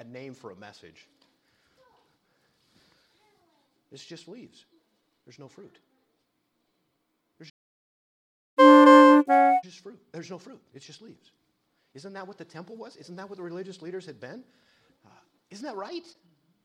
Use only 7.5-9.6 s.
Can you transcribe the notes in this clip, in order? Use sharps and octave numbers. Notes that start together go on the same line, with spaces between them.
D4 C5
C5
C#4 F#5